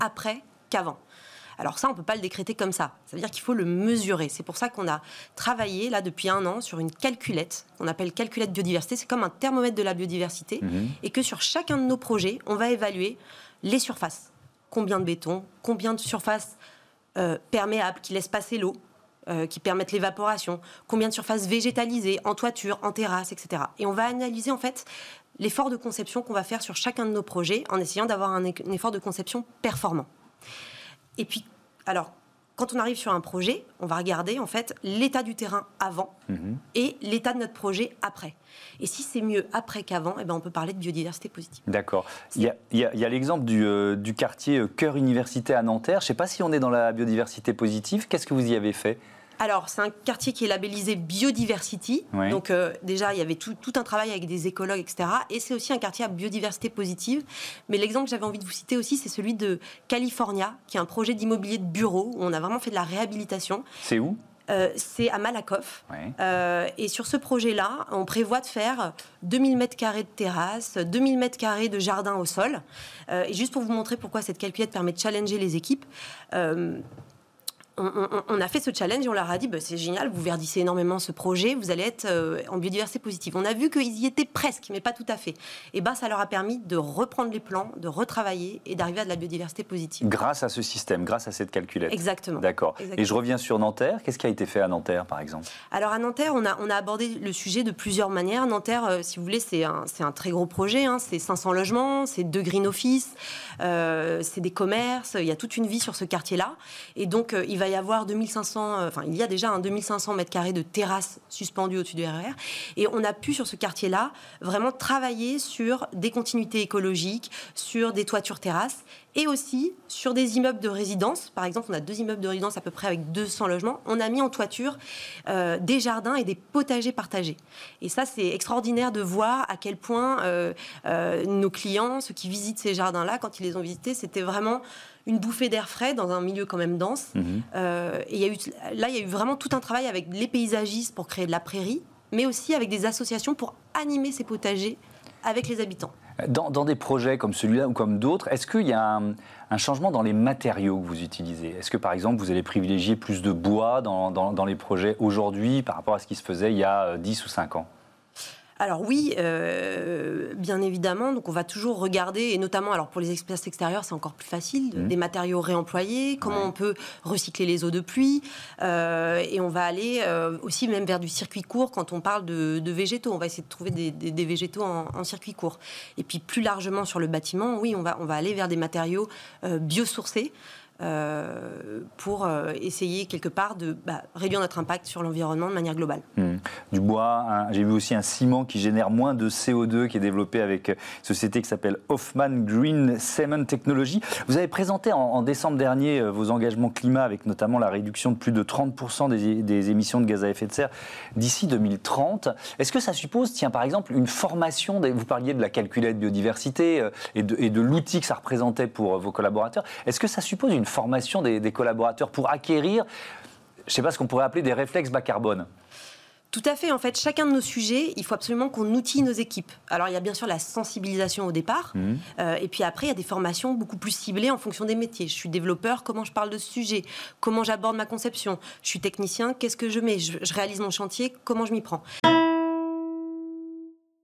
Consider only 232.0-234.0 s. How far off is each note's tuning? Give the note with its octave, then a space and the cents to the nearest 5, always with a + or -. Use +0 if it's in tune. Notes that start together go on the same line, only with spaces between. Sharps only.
E4 -15